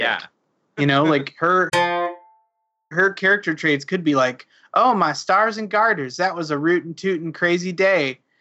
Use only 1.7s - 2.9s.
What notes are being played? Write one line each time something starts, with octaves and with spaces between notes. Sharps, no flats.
F3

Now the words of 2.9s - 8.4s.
her character traits could be like, "Oh, my stars and garters, that was a rootin' tootin' crazy day."